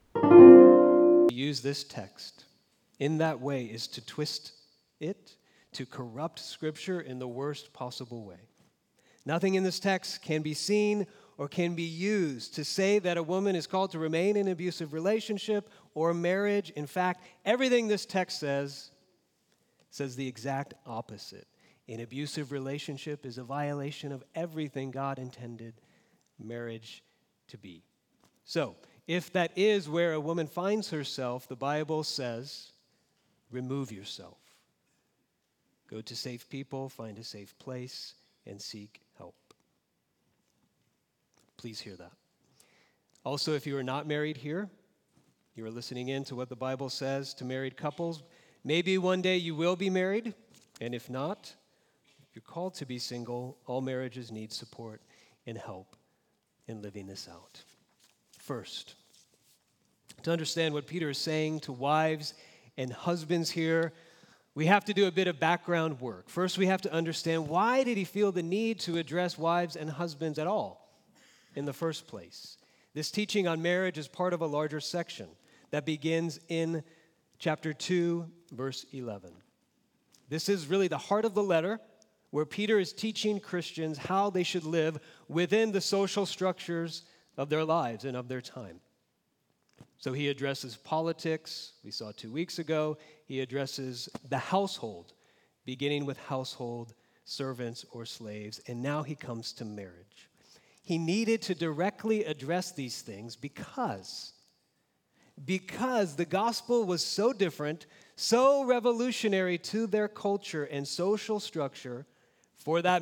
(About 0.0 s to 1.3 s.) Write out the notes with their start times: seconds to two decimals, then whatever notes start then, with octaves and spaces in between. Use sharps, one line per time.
0.15 A#4
0.23 D4
0.31 F4
0.38 C4